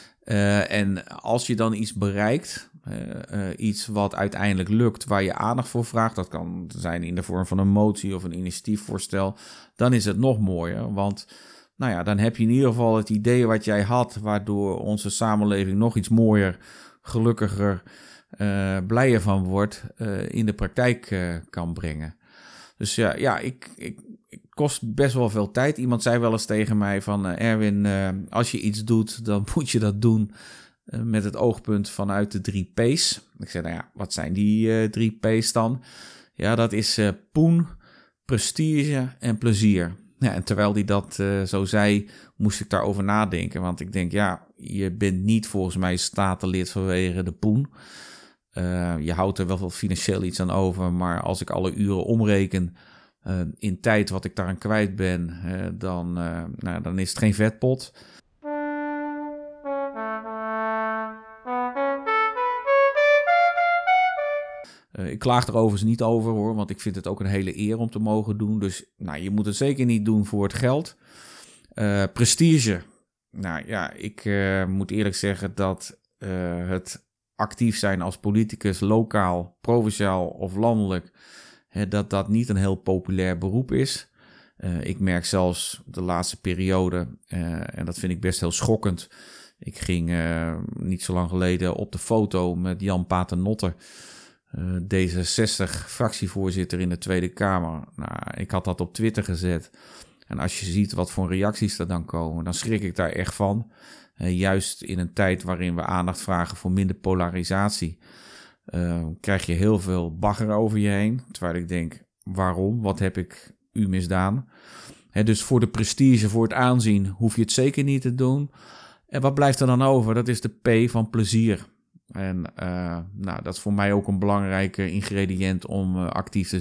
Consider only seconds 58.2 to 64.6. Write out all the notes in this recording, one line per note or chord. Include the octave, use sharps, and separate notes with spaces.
D4
C#4
A3
A3
B3
C#4
A4
B4
C#5
D5
F5
F5
F#5
D5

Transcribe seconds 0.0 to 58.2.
Uh, en als je dan iets bereikt, iets wat uiteindelijk lukt, waar je aandacht voor vraagt, dat kan zijn in de vorm van een motie of een initiatiefvoorstel, dan is het nog mooier. Want nou ja, dan heb je in ieder geval het idee wat jij had, waardoor onze samenleving nog iets mooier, gelukkiger, blijer van wordt, in de praktijk kan brengen. Dus ja, ja ik, ik, kost best wel veel tijd. Iemand zei wel eens tegen mij van uh, Erwin, uh, als je iets doet, dan moet je dat doen uh, met het oogpunt vanuit de drie P's. Ik zei, nou ja, wat zijn die drie P's dan? Ja, dat is poen, prestige en plezier. Ja, en terwijl hij dat zo zei, moest ik daarover nadenken. Want ik denk, ja, je bent niet volgens mij statenlid vanwege de poen. Je houdt er wel financieel iets aan over, maar als ik alle uren omreken uh, in tijd wat ik daaraan kwijt ben, uh, dan, nou, dan is het geen vetpot.